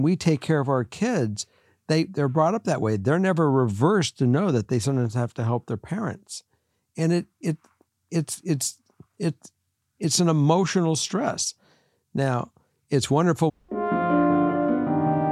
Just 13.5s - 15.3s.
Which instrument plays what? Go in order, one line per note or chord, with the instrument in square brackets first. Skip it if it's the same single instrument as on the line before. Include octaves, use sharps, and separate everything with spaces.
[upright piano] G#3 [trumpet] F4
[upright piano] F3
D4
D3
D4
B3
[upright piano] D#3 [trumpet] G4
[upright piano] D#3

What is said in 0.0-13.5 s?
we take care of our kids, they they're brought up that way. They're never reversed to know that they sometimes have to help their parents, and it it it's it's it's it's an emotional stress. Now it's wonderful